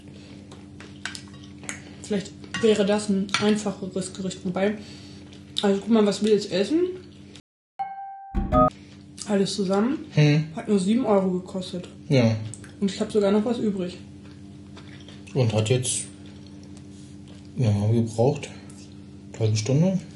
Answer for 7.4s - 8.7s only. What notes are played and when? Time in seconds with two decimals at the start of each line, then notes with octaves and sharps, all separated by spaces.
7.79 G5
8.35 D4 F4
8.52 D#3 C4 D#5 F#5 D#6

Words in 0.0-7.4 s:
Vielleicht wäre das ein einfacheres Gericht. Wobei, also guck mal, was wir jetzt essen.